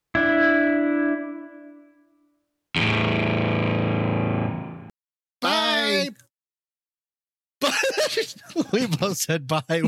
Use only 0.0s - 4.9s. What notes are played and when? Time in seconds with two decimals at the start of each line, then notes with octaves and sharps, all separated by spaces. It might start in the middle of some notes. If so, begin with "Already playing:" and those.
0.15 D4 E4
2.76 E2 A2